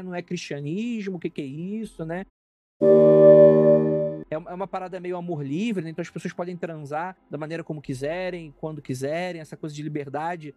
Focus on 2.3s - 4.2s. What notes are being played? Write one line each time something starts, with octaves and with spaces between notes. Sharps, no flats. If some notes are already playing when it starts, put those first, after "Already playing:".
D#2 D5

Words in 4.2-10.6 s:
É, é uma parada meio amor livre, né? Então as pessoas podem transar da maneira como quiserem, quando quiserem, essa coisa de liberdade,